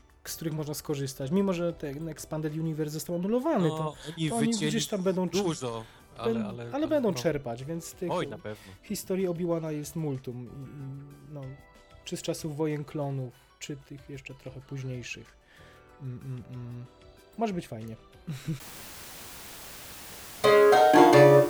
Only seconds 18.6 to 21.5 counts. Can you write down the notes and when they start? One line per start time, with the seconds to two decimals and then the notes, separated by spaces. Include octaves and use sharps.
20.44 G#3 C#4
20.72 D#4 A4 A#4 F#5
20.93 D#3 D4 D#4 F4 F#4 F5
21.13 C#3 D5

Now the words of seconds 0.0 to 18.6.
z których można skorzystać. Mimo, że ten Expanded Universe został anulowany, to, No, oni to oni gdzieś tam będą, dużo, ben- ale, ale, ale będą no. czerpać, więc tych Oj, na pewno. historii Obi-Wana jest multum. I, i, no, czy z czasów wojen klonów, czy tych jeszcze trochę późniejszych. Mm, mm, mm. Może być fajnie.